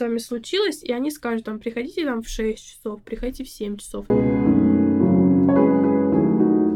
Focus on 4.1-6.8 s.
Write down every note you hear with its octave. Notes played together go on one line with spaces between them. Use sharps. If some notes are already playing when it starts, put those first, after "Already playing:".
Already playing: C#2 B2 G#3 B3 G#4 B4
F#2 D#3 A3
G#1 F#2 C#3 F#3
C#5
F#2 E3 G#3 G#4 B4
G#4 B4
D#2 D#3 F#3 A3 E4 G#4
D#4 F#4